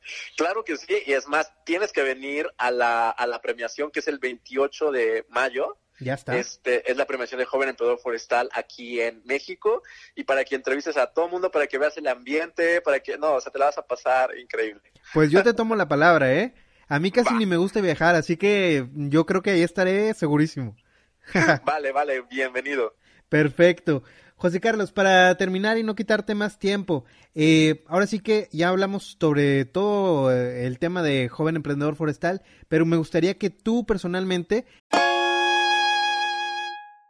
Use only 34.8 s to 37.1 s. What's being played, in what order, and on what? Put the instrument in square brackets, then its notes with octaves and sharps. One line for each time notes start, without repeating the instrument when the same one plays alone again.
[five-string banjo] F4 C#5 [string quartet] G#5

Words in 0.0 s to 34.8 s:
Claro que sí, y es más, tienes que venir a la, a la premiación que es el 28 de mayo. Ya está. Este, es la premiación de Joven Emprendedor Forestal aquí en México y para que entrevistes a todo el mundo, para que veas el ambiente, para que, no, o sea, te la vas a pasar increíble. Pues yo te tomo la palabra, ¿eh? A mí casi ni me gusta viajar, así que yo creo que ahí estaré segurísimo. vale, vale, bienvenido. Perfecto. José Carlos, para terminar y no quitarte más tiempo, eh, ahora sí que ya hablamos sobre todo eh, el tema de joven emprendedor forestal, pero me gustaría que tú personalmente